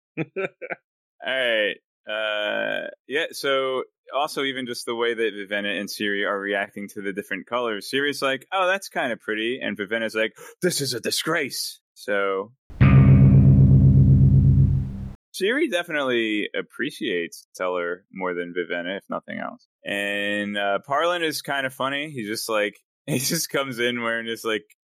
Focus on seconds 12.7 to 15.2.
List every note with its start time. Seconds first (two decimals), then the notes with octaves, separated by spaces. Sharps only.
12.81 C2 F#2 C#3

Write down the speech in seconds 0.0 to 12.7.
All right. Uh, yeah. So also, even just the way that Vivenna and Siri are reacting to the different colors. Siri's like, "Oh, that's kind of pretty," and Vivenna's like, "This is a disgrace." So